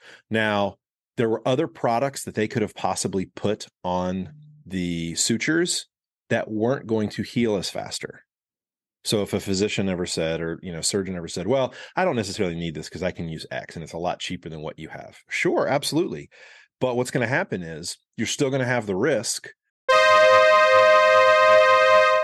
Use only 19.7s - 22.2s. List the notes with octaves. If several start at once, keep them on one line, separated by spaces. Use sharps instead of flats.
C5 D#5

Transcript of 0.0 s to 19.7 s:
Now, there were other products that they could have possibly put on the sutures that weren't going to heal us faster. So if a physician ever said, or you know, surgeon ever said, "Well, I don't necessarily need this because I can use X and it's a lot cheaper than what you have," sure, absolutely. But what's going to happen is you're still going to have the risk